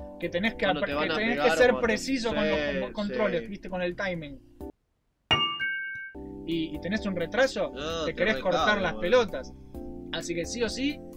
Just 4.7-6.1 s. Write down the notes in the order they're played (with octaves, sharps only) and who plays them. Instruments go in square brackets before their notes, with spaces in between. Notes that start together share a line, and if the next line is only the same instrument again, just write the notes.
[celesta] D6 C#7 [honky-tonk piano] F7
[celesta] G6 C#7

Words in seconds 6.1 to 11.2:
y, y tenés un retraso, No, te te querés cortar las pelotas. Así que sí o sí,